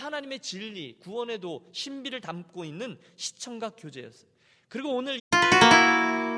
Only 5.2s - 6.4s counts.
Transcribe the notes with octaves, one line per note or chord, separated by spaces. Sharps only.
F4
B4
F#4
A#3
E4